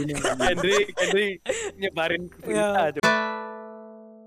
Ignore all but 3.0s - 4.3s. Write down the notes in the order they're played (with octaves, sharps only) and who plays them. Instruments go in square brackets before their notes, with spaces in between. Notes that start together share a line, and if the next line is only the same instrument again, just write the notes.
[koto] A3 B4 D5 E5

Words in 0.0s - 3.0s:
Henry Henry nyebarin ya berita Cok.